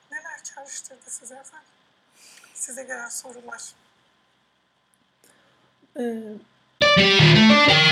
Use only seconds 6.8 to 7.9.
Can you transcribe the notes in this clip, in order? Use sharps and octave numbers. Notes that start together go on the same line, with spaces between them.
D5
G3 G4
D#3 F4
A3
D4 D5
A#4 G5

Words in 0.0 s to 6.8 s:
Neler çalıştırdı size efendim? Size gelen sorular. Ee,